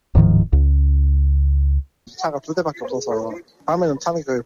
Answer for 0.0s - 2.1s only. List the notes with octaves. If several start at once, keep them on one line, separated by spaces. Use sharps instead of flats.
D1 G#2 D#3 F3
C#2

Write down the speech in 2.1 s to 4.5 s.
차가 두 대밖에 없어서 밤에는 게